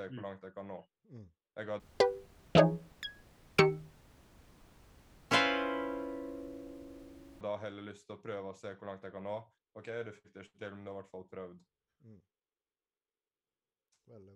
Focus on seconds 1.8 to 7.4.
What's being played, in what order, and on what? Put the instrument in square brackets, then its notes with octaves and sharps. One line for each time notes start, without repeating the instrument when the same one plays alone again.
[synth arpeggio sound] G4 B4
E3 F3 D#4 G#4 C#5
G#6
D#3 G4 G5 E6 C#7
[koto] C#4 E4 F4 B4 C5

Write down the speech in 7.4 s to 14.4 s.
da heller lyst til å prøve å se hvor langt jeg kan nå. OK, du fikk det ikke til, men du har i hvert fall prøvd. Veldig